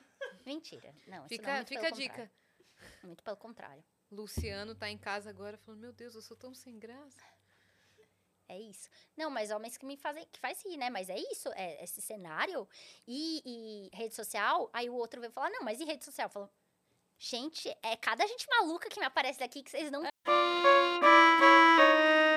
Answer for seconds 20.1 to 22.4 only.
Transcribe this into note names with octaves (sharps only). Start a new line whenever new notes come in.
F4 D5
C#5
E4 D5
E4 C#5
D#4 C#5